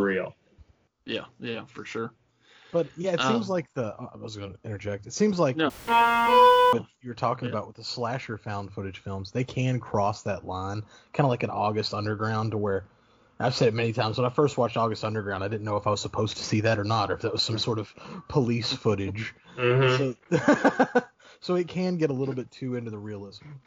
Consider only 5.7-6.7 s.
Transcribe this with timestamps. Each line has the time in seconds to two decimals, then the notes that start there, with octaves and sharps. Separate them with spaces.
5.87 A#3
6.29 B4